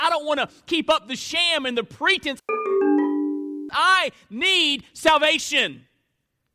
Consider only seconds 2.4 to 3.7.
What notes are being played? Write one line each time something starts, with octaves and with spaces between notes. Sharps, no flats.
A4
G4
D4
F4